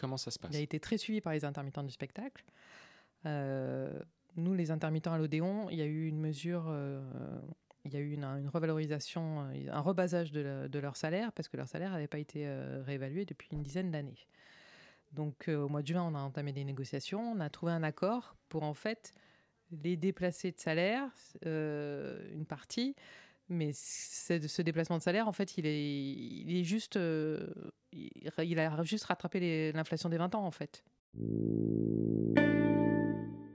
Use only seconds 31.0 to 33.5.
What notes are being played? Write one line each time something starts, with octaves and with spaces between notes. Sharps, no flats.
A1
D4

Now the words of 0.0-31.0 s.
Comment ça se passe? Il a été très suivi par les intermittents du spectacle. Euh, nous, les intermittents à l'Odéon, il y a eu une mesure, euh, il y a eu une, revalorisation, un rebasage de, leur salaire parce que leur salaire n'avait pas été réévalué depuis une dizaine d'années. Donc au mois de juin, on a entamé des négociations, on a trouvé un accord pour en fait les déplacés de salaire, euh, une partie, mais ce déplacement de salaire, en fait, il est, il est juste, euh, il, a juste rattrapé l'inflation des 20 ans, en fait,